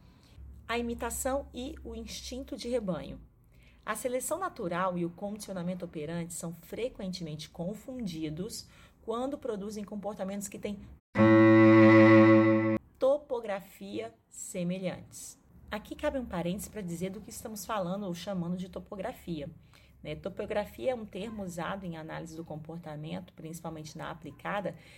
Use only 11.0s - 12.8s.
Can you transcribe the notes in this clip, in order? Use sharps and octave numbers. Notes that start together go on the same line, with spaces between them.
A2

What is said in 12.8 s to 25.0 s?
topografia semelhantes. Aqui cabe um parênteses para dizer do que estamos falando ou chamando de topografia. Né? Topografia é um termo usado em análise do comportamento, principalmente na aplicada,